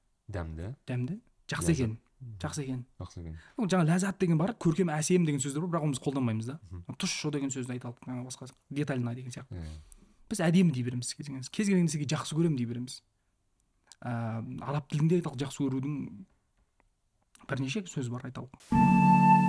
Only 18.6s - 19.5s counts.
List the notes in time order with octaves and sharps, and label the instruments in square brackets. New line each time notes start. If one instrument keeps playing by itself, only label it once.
[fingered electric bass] D3 F#3 A#3 [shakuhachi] A5